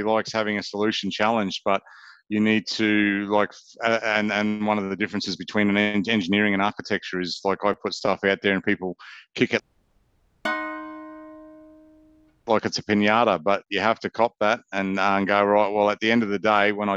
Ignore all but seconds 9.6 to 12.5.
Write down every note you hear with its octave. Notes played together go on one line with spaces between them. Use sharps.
D#4 F#5 C6 D#6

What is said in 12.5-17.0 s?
like it's a pinata, but you have to cop that and, uh, and go right. Well, at the end of the day, when I